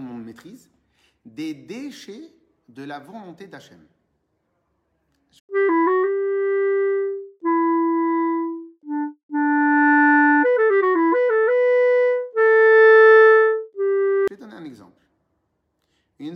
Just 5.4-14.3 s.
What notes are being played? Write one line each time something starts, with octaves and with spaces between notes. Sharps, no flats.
G4
E4
F#4
G4
E4
D4
D4
B4
A4
G4
F#4
E4
B4
A4
B4
A4
G4